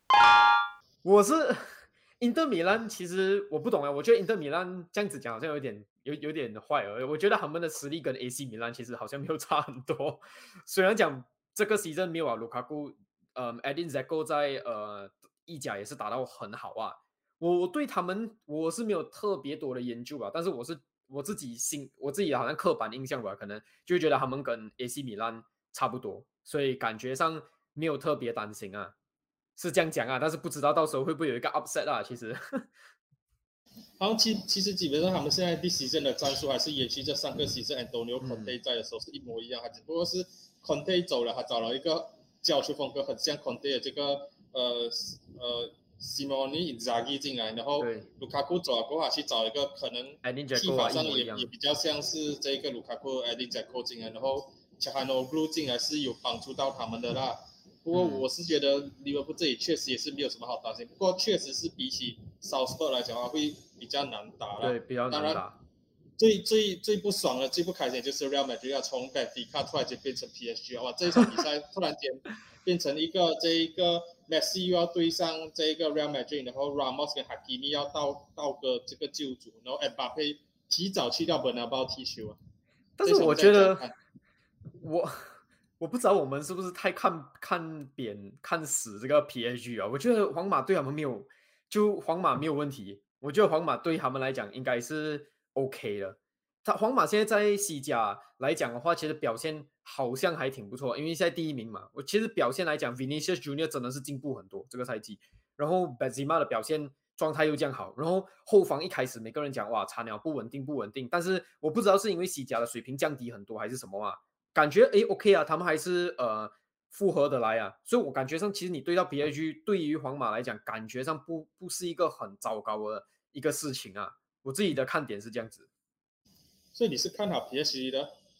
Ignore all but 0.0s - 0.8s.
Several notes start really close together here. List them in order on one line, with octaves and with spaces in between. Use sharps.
C6 G#5 A#5 F6 D6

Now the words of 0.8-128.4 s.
我是英德米兰，其实我不懂啊，我觉得英德米兰这样子讲好像有点有有点坏哦。我觉得他们的实力跟 AC 米兰其实好像没有差很多。虽然讲这个 season 没有啊，卢卡库，嗯，Edin Zeko 在呃。意甲也是打到很好啊，我我对他们我是没有特别多的研究吧，但是我是我自己心我自己好像刻板印象吧，可能就觉得他们跟 AC 米兰差不多，所以感觉上没有特别担心啊，是这样讲啊，但是不知道到时候会不会有一个 upset 啊，其实，然后，其其实基本上他们现在第十阵的战术还是延续这三个十阵，Antonio Conte 在的时候是一模一样，他只不过是 Conte 走了，他找了一个 教学风格很像 Conte 的这个。呃 呃，Simone Inzaghi 进来，然后 卢卡库走了过后，去找一个可能 技法上也也比较像是这个卢卡库 a d i n z a g o 进来，然后 c h a n o u 进来是有帮助到他们的啦。不过我是觉得利物浦这里确实也是没有什么好担心，不过确实是比起 Southport 来讲的话，会比较难打了。对，比较难打。最最最不爽的、最不开心就是 Real Madrid 要从 b e t i c a 突然间变成 PSG 哇！这一场比赛 突然间 变成一个这一个 Messi 又要对上这一个 Real Madrid，然后 Ramos 跟 Hakimi 要倒倒个这个救主，然后 Mbappe 提早去掉 Bernabeu 踢球啊！但是我觉得我 我不知道我们是不是太看看扁看死这个 PSG 啊？我觉得皇马对他们没有，就皇马没有问题。我觉得皇马对他们来讲应该是。OK 了，他皇马现在在西甲来讲的话，其实表现好像还挺不错，因为现在第一名嘛。我其实表现来讲，Vinicius Junior 真的是进步很多这个赛季。然后 Benzema 的表现状态又这样好，然后后防一开始每个人讲哇，茶鸟不稳定不稳定，但是我不知道是因为西甲的水平降低很多还是什么啊？感觉诶 OK 啊，他们还是呃 复合的来啊，所以我感觉上其实你对到 PSG 对于皇马来讲，感觉上不不是一个很糟糕的一个事情啊。我自己的看点是这样子，所以你是看好 PSG 的？